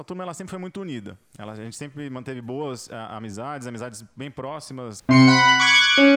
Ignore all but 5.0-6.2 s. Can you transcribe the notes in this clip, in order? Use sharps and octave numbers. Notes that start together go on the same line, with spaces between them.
C3 C6 C#7
F#5 B5
C#6 D6 F#6 G#6 C#7
C#4